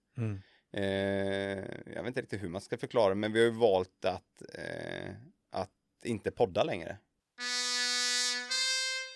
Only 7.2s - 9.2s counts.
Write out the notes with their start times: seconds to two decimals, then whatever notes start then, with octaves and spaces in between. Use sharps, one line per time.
7.40 B3
8.50 C5